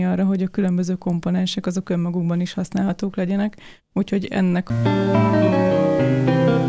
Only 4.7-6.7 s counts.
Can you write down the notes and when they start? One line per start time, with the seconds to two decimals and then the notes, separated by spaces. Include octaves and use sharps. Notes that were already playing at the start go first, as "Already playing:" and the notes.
Already playing: A#2
4.86 G3 D4
5.14 A2 E4
5.33 D#4
5.42 F#3
5.52 C#4
5.71 D#3
5.99 C3
6.27 E3 C4
6.48 A#3